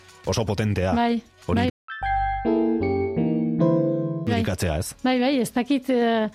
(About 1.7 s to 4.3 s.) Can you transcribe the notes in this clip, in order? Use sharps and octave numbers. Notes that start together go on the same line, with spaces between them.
E6 G6 A6
G1 G5 G6 G#6 C7
A#3 E4 G#4 A4
F#2 C#4 G4 C#7
E3 A#3 D#4
D3 E3 G#3 E4 B4 C5